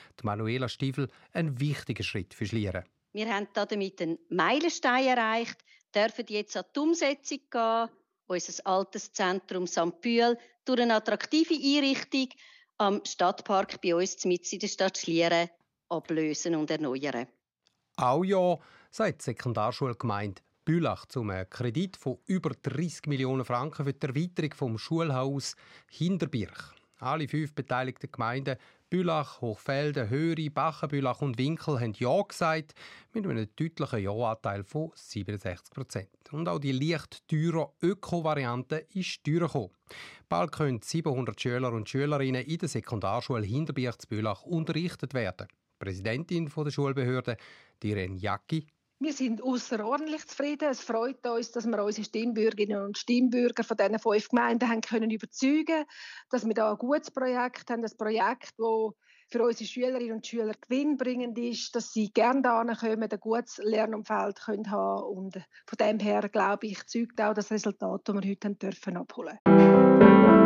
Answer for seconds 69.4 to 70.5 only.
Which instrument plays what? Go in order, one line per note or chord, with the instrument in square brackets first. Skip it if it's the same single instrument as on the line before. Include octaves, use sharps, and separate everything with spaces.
[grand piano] E3 [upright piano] G3
[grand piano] C4
[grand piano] G3 [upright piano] A3
[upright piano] A3
[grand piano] E4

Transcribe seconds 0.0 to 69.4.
Manuela Stiefel ein wichtiger Schritt für Schlieren. Wir haben damit einen Meilenstein erreicht, dürfen jetzt an die Umsetzung gehen, unser Alterszentrum St. Bühl durch eine attraktive Einrichtung am Stadtpark bei uns in der Stadt Schlieren ablösen und erneuern. Auch ja, sagt die Sekundarschulgemeinde Bülach zum Kredit von über 30 Millionen Franken für die Erweiterung vom Schulhaus Hinterbirch. Alle fünf beteiligten Gemeinden Bülach, Hochfelden, Höri, Bachenbülach und Winkel haben Ja gesagt, mit einem deutlichen Ja-Anteil von 67 Prozent. Und auch die leicht teure Öko-Variante ist teurer gekommen. Bald können 700 Schüler und Schülerinnen in der Sekundarschule Hinterbirch zu Bülach unterrichtet werden. Präsidentin der Schulbehörde, Irene Jacki. Wir sind außerordentlich zufrieden. Es freut uns, dass wir unsere Stimmbürgerinnen und Stimmbürger von diesen fünf Gemeinden haben können überzeugen dass wir da ein gutes Projekt haben, ein Projekt, das für unsere Schülerinnen und Schüler gewinnbringend ist, dass sie gerne da kommen, ein gutes Lernumfeld können haben und von dem her, glaube ich, zeugt auch das Resultat, das wir heute haben dürfen abholen